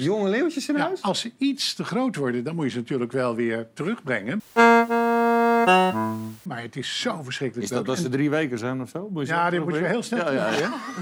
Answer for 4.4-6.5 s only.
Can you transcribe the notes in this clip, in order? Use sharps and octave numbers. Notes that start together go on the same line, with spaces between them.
A#3
A#3
F#3
A2